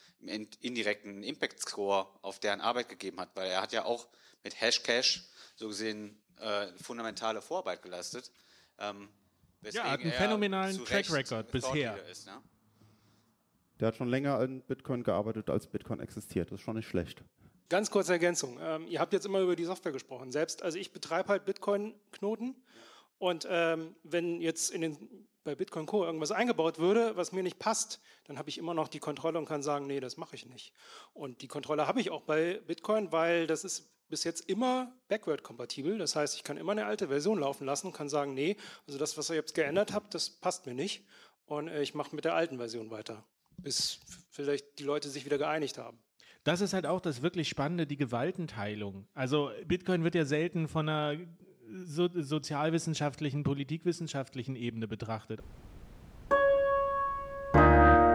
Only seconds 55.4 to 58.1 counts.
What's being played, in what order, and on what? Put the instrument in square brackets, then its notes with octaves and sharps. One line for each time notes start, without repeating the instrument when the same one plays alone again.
[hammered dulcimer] C#5
[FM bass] D2 [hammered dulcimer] A#2 D#4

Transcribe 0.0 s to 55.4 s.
im indirekten Impact Score auf deren Arbeit gegeben hat, weil er hat ja auch mit Hashcash so gesehen äh, fundamentale Vorarbeit geleistet. Ähm, ja, hat einen phänomenalen Track Record bisher. Ist, ne? Der hat schon länger an Bitcoin gearbeitet, als Bitcoin existiert. Das ist schon nicht schlecht. Ganz kurze Ergänzung. Ähm, ihr habt jetzt immer über die Software gesprochen. Selbst, also ich betreibe halt Bitcoin-Knoten. Und ähm, wenn jetzt in den, bei Bitcoin Co. irgendwas eingebaut würde, was mir nicht passt, dann habe ich immer noch die Kontrolle und kann sagen, nee, das mache ich nicht. Und die Kontrolle habe ich auch bei Bitcoin, weil das ist bis jetzt immer backward-kompatibel. Das heißt, ich kann immer eine alte Version laufen lassen und kann sagen, nee, also das, was ihr jetzt geändert habt, das passt mir nicht. Und äh, ich mache mit der alten Version weiter, bis vielleicht die Leute sich wieder geeinigt haben. Das ist halt auch das wirklich Spannende, die Gewaltenteilung. Also Bitcoin wird ja selten von einer so, sozialwissenschaftlichen, politikwissenschaftlichen Ebene betrachtet.